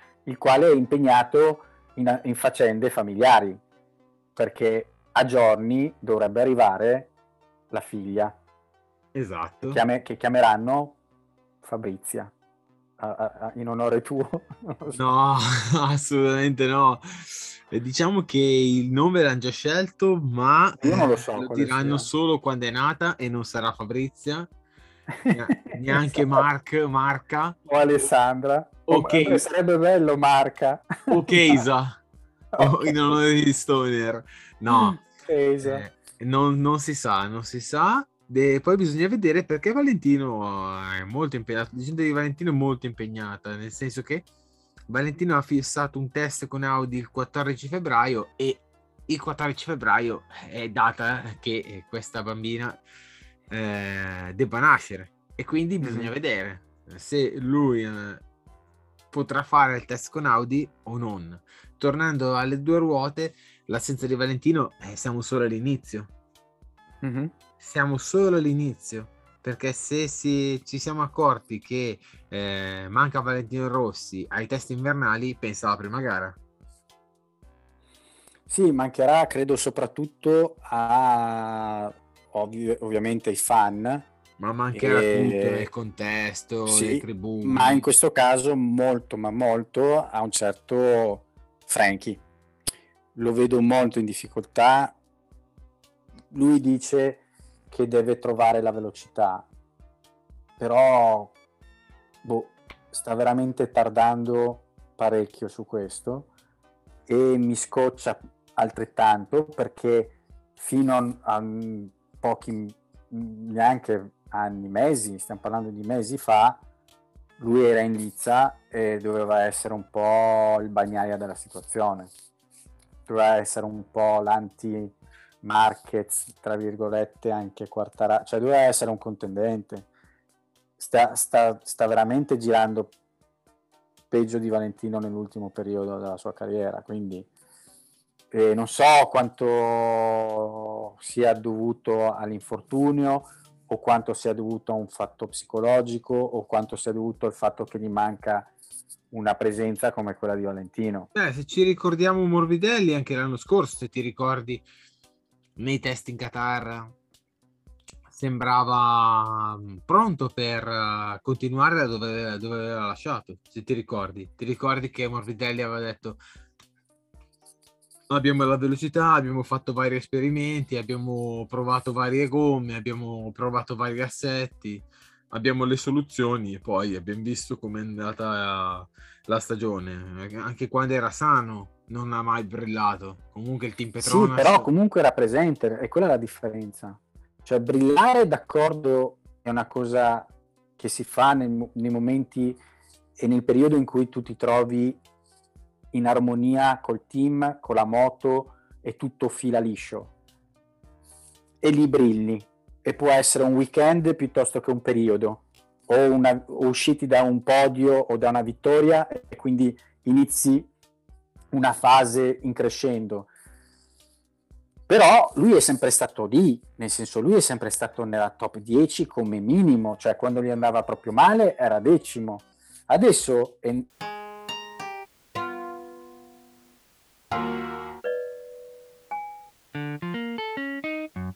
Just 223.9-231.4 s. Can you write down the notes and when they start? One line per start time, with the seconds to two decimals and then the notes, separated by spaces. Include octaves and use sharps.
224.01 G#3
224.49 A#5
224.79 G4
225.35 B3 F4
227.31 D#2 A#3 F4 F#4 A#4
228.04 B4 D5 D#5
229.11 G#5
229.75 D3
230.02 F3
230.14 A#3
230.38 A4
230.57 C#4
230.84 D#4
231.16 F#2